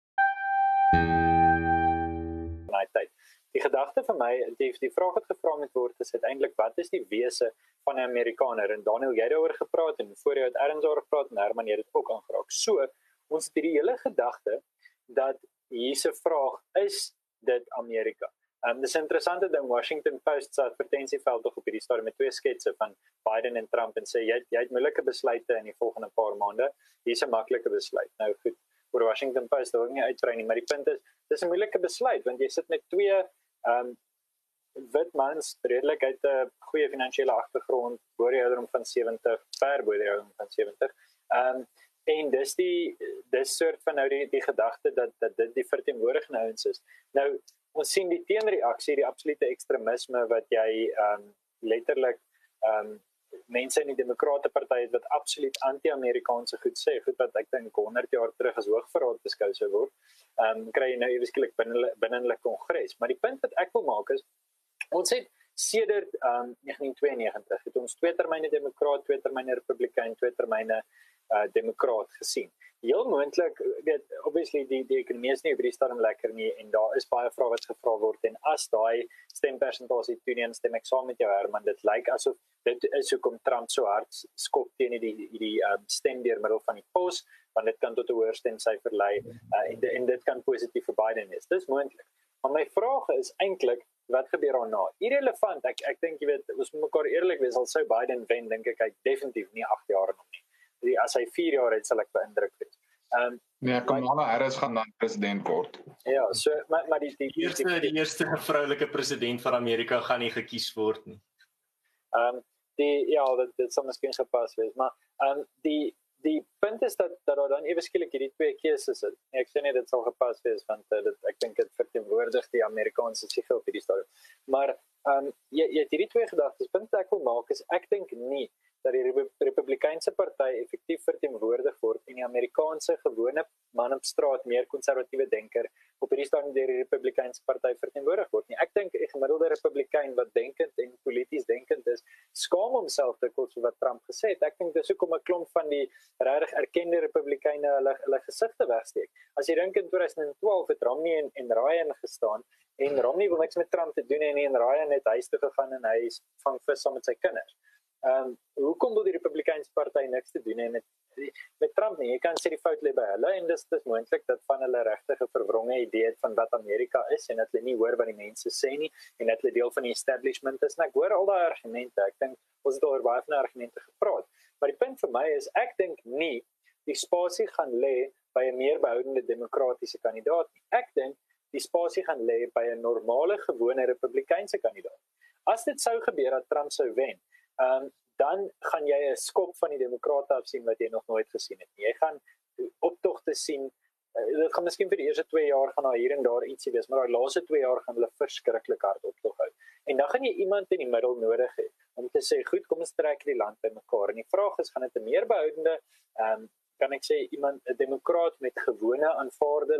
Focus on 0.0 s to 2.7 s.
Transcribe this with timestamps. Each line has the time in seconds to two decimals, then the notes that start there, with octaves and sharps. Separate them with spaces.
0.18 G5
0.93 E2